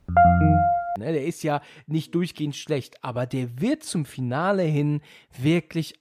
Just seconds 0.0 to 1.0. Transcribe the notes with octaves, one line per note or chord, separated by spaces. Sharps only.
F2
F5
F2
D#3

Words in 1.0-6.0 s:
Ne? Der ist ja nicht durchgehend schlecht, aber der wird zum Finale hin wirklich